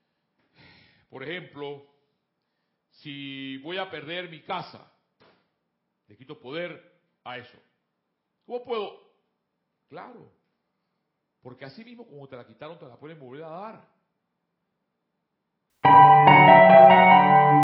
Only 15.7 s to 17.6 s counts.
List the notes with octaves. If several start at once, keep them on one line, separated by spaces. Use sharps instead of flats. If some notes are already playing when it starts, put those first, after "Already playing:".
D3 G5 B5
F#3 F#5 A#5
E5 G5
F#3 E5 G5
F#5 A#5
D3 G5 B5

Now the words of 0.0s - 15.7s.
Por ejemplo, si voy a perder mi casa, le quito poder a eso. ¿Cómo puedo? Claro, porque así mismo como te la quitaron, te la pueden volver a dar.